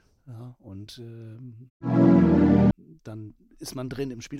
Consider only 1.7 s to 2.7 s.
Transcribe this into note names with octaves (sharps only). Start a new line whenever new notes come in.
E2 B2 F#3 A#3 C#4 E4
E2 B2 G3 A#3 D4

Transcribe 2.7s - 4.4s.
dann ist man drin im Spiel.